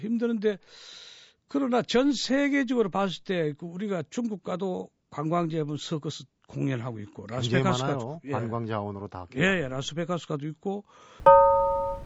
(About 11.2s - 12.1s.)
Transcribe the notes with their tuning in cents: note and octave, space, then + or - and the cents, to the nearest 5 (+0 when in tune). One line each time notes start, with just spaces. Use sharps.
C#5 +0 A#5 -40 D#6 +0